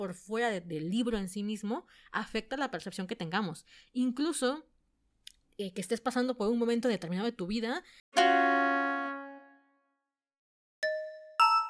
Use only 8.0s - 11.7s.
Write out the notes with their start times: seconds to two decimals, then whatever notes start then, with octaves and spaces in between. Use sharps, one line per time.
8.17 C#4 F4 F#4
10.83 D#5 A6
11.40 A5 A#5 E6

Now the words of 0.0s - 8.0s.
por fuera del libro en sí mismo, afecta la percepción que tengamos. Incluso eh, que estés pasando por un momento determinado de tu vida